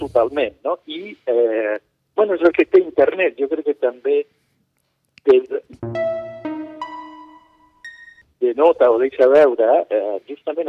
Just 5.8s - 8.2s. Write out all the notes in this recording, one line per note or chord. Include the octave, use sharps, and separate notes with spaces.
A#2
E5
D#4
B5
A#6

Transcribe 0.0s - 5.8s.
totalment. No? I, eh, bueno, és el que té internet. Jo crec que també de-